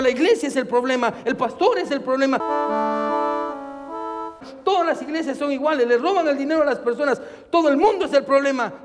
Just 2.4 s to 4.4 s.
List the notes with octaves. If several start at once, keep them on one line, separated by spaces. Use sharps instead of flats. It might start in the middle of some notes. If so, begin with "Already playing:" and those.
Already playing: E4 A4
D4 D5
A3 D4 D5
E4 A4
C#4
E4 A4